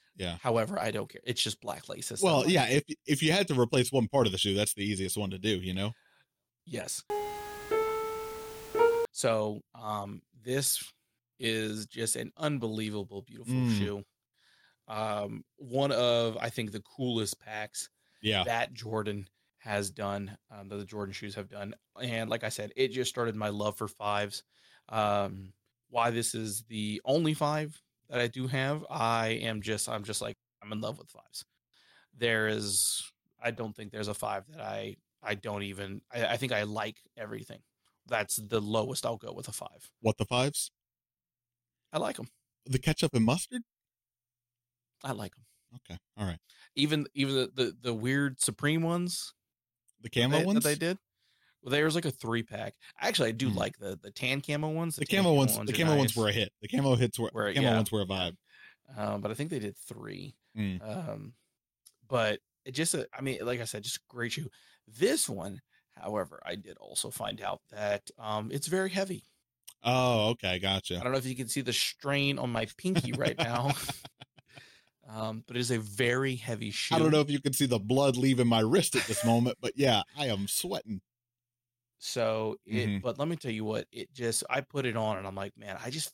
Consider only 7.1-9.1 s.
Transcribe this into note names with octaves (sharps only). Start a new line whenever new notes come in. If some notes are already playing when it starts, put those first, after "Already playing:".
Already playing: G#4
A4
A4
A#4